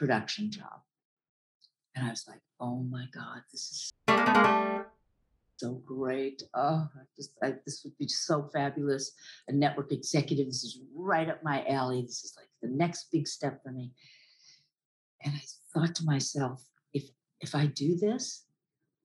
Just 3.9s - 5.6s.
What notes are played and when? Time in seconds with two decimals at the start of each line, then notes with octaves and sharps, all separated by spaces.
4.08 G3 A3
4.17 G#3 A#3
4.26 A3 B3
4.35 G#3 A#3
4.44 G3 A3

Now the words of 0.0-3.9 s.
production job. And I was like, oh my God, this is